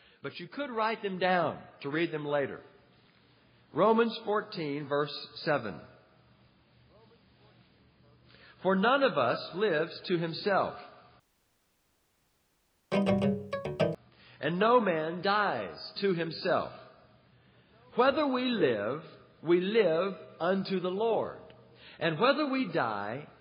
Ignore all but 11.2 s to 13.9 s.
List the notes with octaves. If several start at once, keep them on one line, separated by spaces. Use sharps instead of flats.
F3 G3 B3 D#4
A1 G2 B2 G3 F#4
G2 C#3
C#5
D2
A2 D#3 E3 D4 D#4